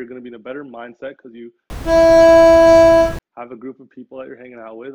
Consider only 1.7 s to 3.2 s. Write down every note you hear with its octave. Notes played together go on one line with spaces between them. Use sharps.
E4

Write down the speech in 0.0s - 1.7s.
You're going to be in a better mindset because you